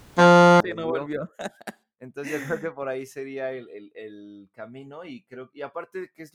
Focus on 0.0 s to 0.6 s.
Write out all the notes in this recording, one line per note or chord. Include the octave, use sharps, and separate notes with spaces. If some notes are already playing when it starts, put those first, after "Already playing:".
F3